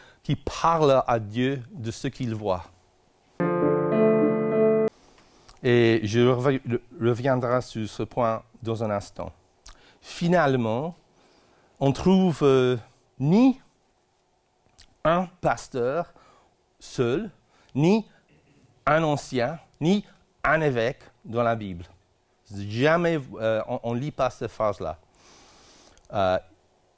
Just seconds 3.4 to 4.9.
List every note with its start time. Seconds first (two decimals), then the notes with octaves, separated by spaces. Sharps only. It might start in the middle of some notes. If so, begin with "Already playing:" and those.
Already playing: D3 F3
3.62 D3
3.92 A3
4.22 D3
4.51 A3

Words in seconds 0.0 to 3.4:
qui parle à Dieu de ce qu'il voit.